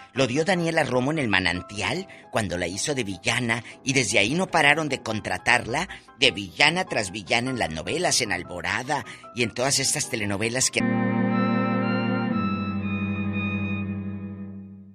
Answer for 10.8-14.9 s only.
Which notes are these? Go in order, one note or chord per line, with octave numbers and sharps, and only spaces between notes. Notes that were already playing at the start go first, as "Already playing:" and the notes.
Already playing: A#2 G3 C4
E6
F6
G2 E3 G#3 E6
D#6
D#6